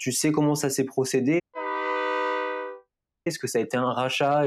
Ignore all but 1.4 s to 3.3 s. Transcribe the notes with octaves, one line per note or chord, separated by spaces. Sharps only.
D#4 G4 B4